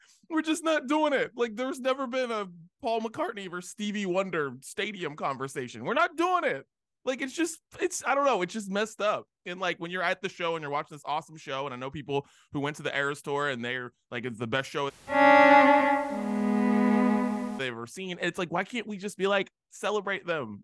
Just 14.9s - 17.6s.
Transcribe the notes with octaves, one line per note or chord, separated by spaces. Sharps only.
C#4 D4
G#3 B3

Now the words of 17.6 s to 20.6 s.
they've ever seen. And it's like, why can't we just be like celebrate them?